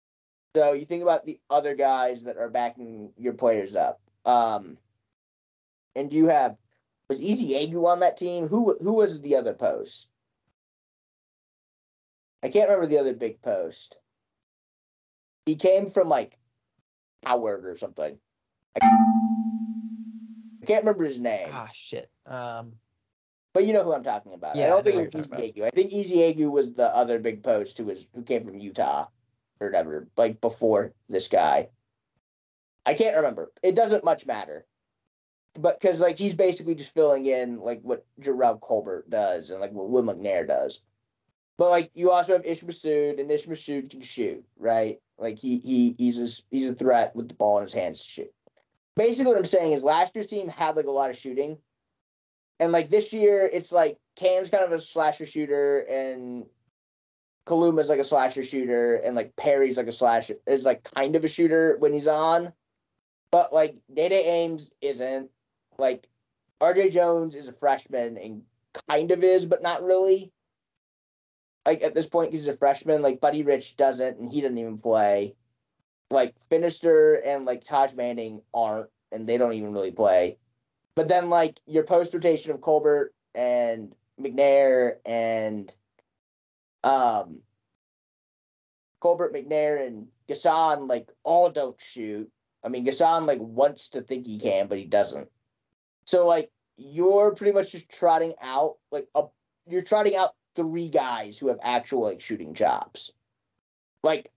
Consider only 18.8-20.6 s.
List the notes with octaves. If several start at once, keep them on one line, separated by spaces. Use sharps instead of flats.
A3 A#3 G5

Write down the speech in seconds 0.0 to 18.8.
So you think about the other guys that are backing your players up. Um, and you have was Easy Agu on that team? Who who was the other post? I can't remember the other big post. He came from like Howard or something. I